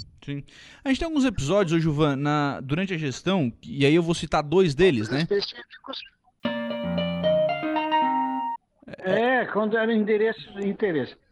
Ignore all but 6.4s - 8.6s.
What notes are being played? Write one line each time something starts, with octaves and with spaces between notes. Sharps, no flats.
A#3 D5
D5
F2
D5
D3 D#5
F5
D#4
A#5
A#5
C4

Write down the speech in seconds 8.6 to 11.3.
É, quando era endereço de interesse.